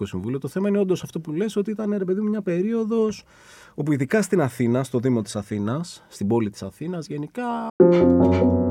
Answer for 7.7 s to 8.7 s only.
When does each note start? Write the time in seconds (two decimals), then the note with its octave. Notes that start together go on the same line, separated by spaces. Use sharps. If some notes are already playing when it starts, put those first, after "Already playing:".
7.80 F3
8.01 F2
8.20 F#2
8.41 B3